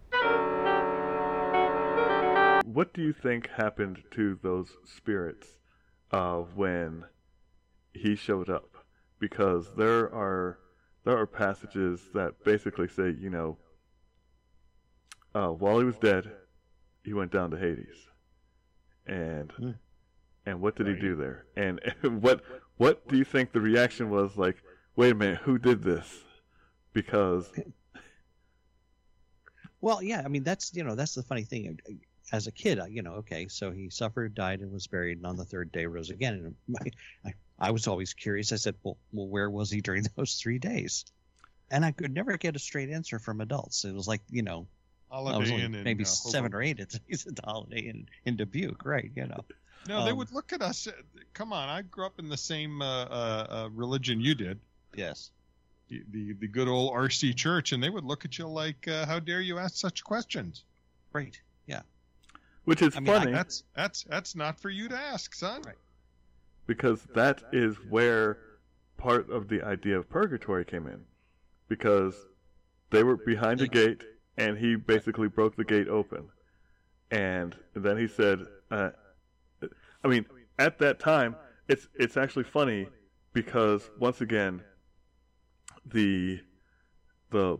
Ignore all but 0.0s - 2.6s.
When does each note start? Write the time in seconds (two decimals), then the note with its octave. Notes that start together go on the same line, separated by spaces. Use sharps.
0.13 B4
0.21 F#2 D3 F#3 A#4
0.65 G4
1.52 F#4
1.97 A#4
2.09 G4
2.22 F#4
2.35 G4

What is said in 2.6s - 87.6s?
what do you think happened to those spirits uh, when he showed up. Because there are there are passages that basically say you know uh, while he was dead he went down to Hades. And Hmm. and what did he do there? And, and what what do you think the reaction was like wait a minute who did this? Because Well, yeah, I mean that's you know that's the funny thing. As a kid, I- you know, okay, so he suffered, died, and was buried, and on the third day rose again. And my, I, I was always curious. I said, well, well, where was he during those three days? And I could never get a straight answer from adults. It was like you know, I was Holiday only Inn maybe uh, seven or eight. It's, it's a holiday in, in Dubuque, right? You know, No, they um, would look at us. uh, Come on, I grew up in the same uh, uh, uh, religion you did, yes. the, the the good old RC church, and they would look at you like, uh, "How dare you ask such questions?" Great. Yeah. Which is I mean, I- funny That's that's that's not for you to ask, son. Right. because that is where part of the idea of purgatory came in because they were behind a gate and he basically broke the gate open and then he said uh, i mean at that time it's it's actually funny because once again the the